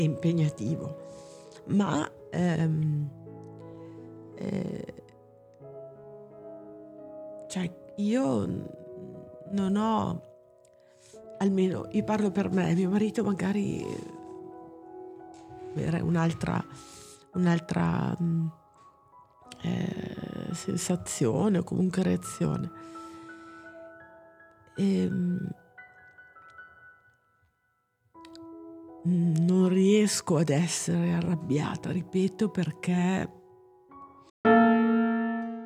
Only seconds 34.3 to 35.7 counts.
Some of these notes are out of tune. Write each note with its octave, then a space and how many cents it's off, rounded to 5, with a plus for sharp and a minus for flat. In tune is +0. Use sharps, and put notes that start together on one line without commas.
A#3 -20 A4 +0